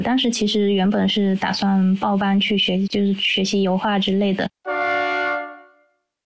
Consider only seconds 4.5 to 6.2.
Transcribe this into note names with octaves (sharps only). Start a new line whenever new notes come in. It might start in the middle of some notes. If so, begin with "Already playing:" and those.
D4 F#4 D5 F5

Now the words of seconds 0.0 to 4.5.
当时其实原本是打算报班去学，就是学习油画之类的。